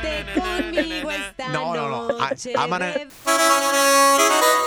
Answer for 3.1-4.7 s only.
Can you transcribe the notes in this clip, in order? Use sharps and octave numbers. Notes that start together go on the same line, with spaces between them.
C#4 E4
C#4 E4
C#4
C#4
C#4
E4 G#4
D#4 F#4
B4 D#5